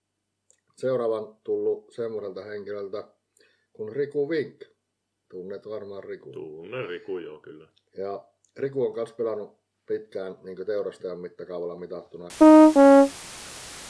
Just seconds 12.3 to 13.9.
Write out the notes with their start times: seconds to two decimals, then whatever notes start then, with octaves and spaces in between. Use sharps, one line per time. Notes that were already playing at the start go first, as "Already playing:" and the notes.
12.41 D#4
12.76 C#4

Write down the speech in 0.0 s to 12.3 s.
Seuraavan tullut semmoiselta henkilöltä kuin Riku Vink. Tunnet varmaan Riku. Tunne Riku joo kyllä. Ja Riku on myös pelannut pitkään niin teurastajan mittakaavalla mitattuna.